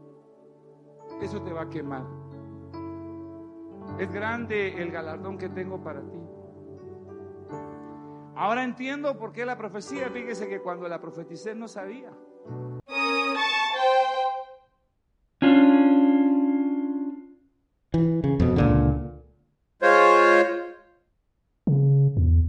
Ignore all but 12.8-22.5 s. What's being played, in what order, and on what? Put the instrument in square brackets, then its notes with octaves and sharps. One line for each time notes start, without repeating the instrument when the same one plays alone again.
[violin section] C#4 A#4 D#6
A5 C#6 A6
C5 G5
[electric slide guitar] C#4 D4 F4
[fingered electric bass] E3
C#3
F2 B2
C#2 A#2 D3
[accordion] G#3 F4 C5 C#5
[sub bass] C#3
E2